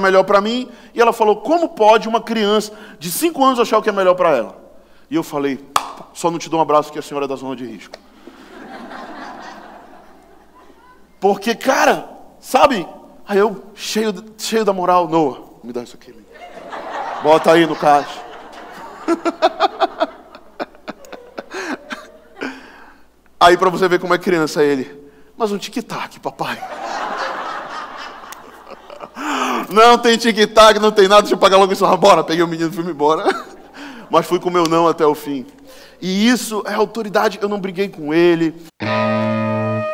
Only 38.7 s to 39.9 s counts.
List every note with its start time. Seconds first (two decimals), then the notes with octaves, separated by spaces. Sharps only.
38.82 G#2
38.85 A2 D#5
39.29 D#5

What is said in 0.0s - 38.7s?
melhor para mim. E ela falou: como pode uma criança de 5 anos achar o que é melhor para ela? E eu falei: só não te dou um abraço que a senhora é da zona de risco. Porque, cara, sabe? Aí eu, cheio, cheio da moral, Noah, me dá isso aqui. Bota aí no caixa. Aí para você ver como é criança ele. Mas um tic-tac, papai. Não tem tic-tac, não tem nada, deixa eu pagar logo isso. Bora, peguei o menino e fui embora. Mas fui com meu não até o fim. E isso é autoridade. Eu não briguei com ele,